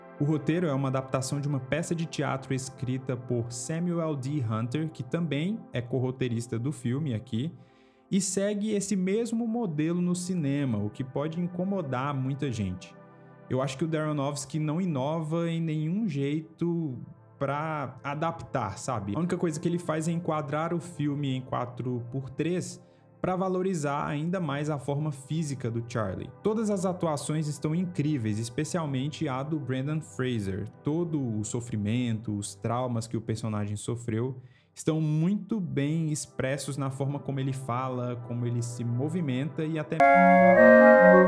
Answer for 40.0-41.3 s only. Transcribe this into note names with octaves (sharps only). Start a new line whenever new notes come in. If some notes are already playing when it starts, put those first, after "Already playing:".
Already playing: C#4 C#5 F5
F#3
A#2
A#3 C5 D#5
C#4
F#3
F#4